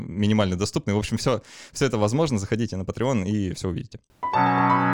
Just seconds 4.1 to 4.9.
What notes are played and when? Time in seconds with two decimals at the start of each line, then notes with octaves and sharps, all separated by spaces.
4.23 B5
4.33 B2 F#3 C#4 A5
4.46 G#5
4.58 A5
4.70 B5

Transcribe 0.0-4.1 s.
минимально доступный. В общем, все, все это возможно. Заходите на Patreon и все увидите.